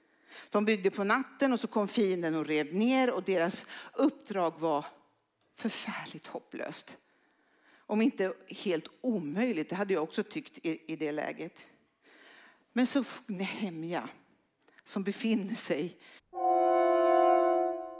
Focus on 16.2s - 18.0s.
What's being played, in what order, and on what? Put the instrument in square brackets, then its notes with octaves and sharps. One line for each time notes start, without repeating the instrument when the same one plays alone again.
[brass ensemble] E4 F4 C5 F#5